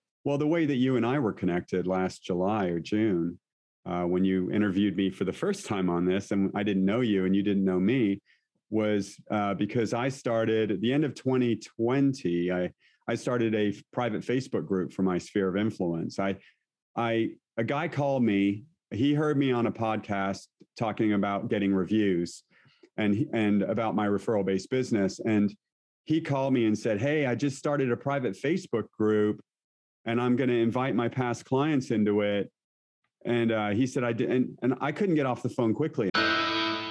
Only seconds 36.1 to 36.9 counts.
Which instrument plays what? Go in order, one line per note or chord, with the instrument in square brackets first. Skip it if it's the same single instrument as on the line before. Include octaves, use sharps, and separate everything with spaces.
[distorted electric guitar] A2 [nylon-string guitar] A3 E4 [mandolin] D#5 F#6 [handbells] E6 G6